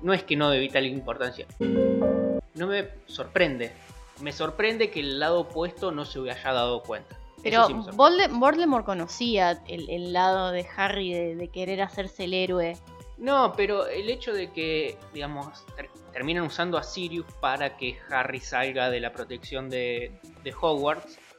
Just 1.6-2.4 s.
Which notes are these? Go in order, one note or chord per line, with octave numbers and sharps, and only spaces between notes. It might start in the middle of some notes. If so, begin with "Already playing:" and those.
Already playing: A2 G3 C4 A#4
C5
D5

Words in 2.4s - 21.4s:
No me sorprende. Me sorprende que el lado opuesto no se haya dado cuenta. Pero sí Voldemort conocía el, el lado de Harry de, de querer hacerse el héroe. No, pero el hecho de que, digamos, terminan usando a Sirius para que Harry salga de la protección de, de Hogwarts.